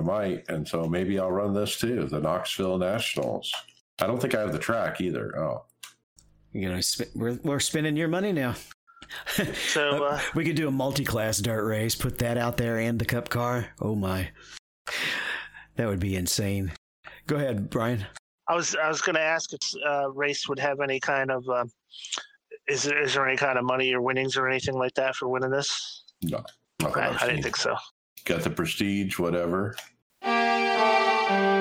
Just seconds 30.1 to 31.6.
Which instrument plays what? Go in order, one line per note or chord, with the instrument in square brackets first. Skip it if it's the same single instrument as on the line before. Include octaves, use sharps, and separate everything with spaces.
[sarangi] A#3 [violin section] G4
[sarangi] A3
G3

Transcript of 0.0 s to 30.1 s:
might, and so maybe I'll run this too, the Knoxville Nationals. I don't think I have the track either. Oh, you know, we're we're spending your money now. so uh, we could do a multi-class dirt race, put that out there, and the cup car. Oh my, that would be insane. Go ahead, Brian. I was I was going to ask if uh, race would have any kind of uh, is there, is there any kind of money or winnings or anything like that for winning this? No, I, I didn't think so. Got the prestige, whatever.